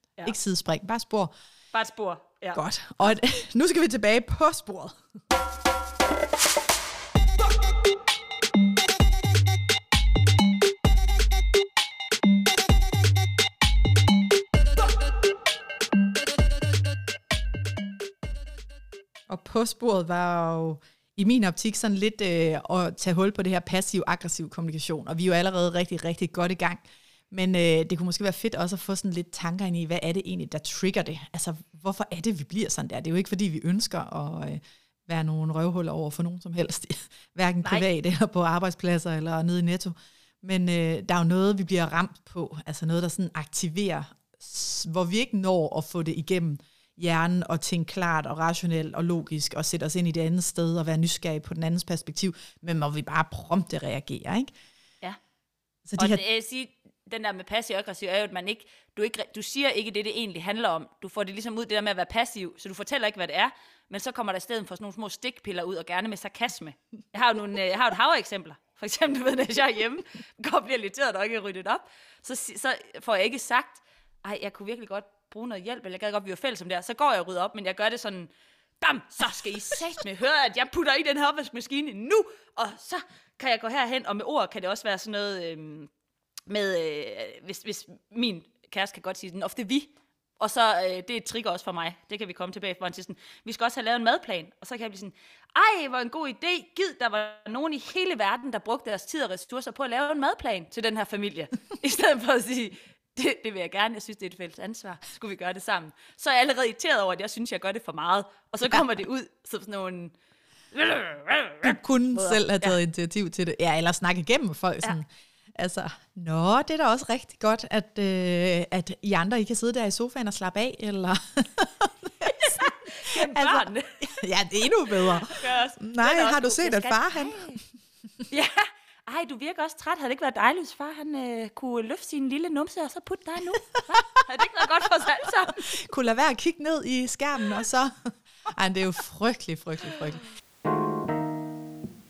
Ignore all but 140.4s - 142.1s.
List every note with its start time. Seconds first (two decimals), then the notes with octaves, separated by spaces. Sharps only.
140.65 D#3 G#3 A3 F4 F#4 C5
141.08 D#3 A#3 D#4 E5 A#5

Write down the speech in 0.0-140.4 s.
Ja. Ikke sidespring, bare spor. Bare spor. Ja. Godt. Og nu skal vi tilbage på sporet. Og på sporet var jo i min optik sådan lidt øh, at tage hul på det her passiv-aggressiv kommunikation, og vi er jo allerede rigtig, rigtig godt i gang. Men øh, det kunne måske være fedt også at få sådan lidt tanker ind i, hvad er det egentlig, der trigger det? Altså, hvorfor er det, vi bliver sådan der? Det er jo ikke, fordi vi ønsker at øh, være nogle røvhuller over for nogen som helst, hverken Nej. privat eller på arbejdspladser eller nede i netto. Men øh, der er jo noget, vi bliver ramt på, altså noget, der sådan aktiverer, hvor vi ikke når at få det igennem hjernen og tænke klart og rationelt og logisk og sætte os ind i det andet sted og være nysgerrig på den andens perspektiv, men hvor vi bare prompte reagerer, ikke? Ja. Så de og her... det, jeg sige, den der med passiv og aggressiv er jo, at man ikke, du, ikke, du siger ikke det, det egentlig handler om. Du får det ligesom ud, det der med at være passiv, så du fortæller ikke, hvad det er, men så kommer der i stedet for sådan nogle små stikpiller ud, og gerne med sarkasme. Jeg har jo, nogle, øh, jeg har jo et hav eksempler. For eksempel, ved, når jeg er hjemme, går bliver irriteret, og ikke ryddet op, så, så får jeg ikke sagt, ej, jeg kunne virkelig godt bruge noget hjælp, eller jeg gad godt, vi var fælles om det her. Så går jeg og rydder op, men jeg gør det sådan, bam, så skal I satme med høre, at jeg putter i den her opvaskemaskine nu, og så kan jeg gå herhen, og med ord kan det også være sådan noget, øhm, med, øh, hvis, hvis min kæreste kan godt sige den ofte vi, og så, øh, det er et trigger også for mig, det kan vi komme tilbage for, sådan, vi skal også have lavet en madplan, og så kan jeg blive sådan, ej, hvor en god idé, gid, der var nogen i hele verden, der brugte deres tid og ressourcer på at lave en madplan til den her familie, i stedet for at sige, det, det vil jeg gerne, jeg synes, det er et fælles ansvar, skulle vi gøre det sammen. Så er jeg allerede irriteret over, at jeg synes, jeg gør det for meget, og så kommer det ud som sådan nogle... Du kunne selv have taget ja. initiativ til det, ja, eller snakke igennem folk sådan, ja Altså, nå, det er da også rigtig godt, at, øh, at I andre I kan sidde der i sofaen og slappe af, eller... altså, ja, det er endnu bedre. Nej, har du set, at far han... ja, ej, du virker også træt. Havde det ikke været dejligt, hvis far han, øh, kunne løfte sin lille numse og så putte dig nu? Havde det ikke været godt for os alle sammen? kunne lade være at kigge ned i skærmen, og så... Ej, det er jo frygteligt, frygteligt, frygteligt.